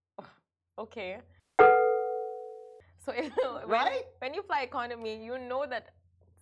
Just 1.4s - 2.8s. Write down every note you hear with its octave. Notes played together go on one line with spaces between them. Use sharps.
A4 B4 F#5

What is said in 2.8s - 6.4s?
So if, right? when, when you fly economy, you know that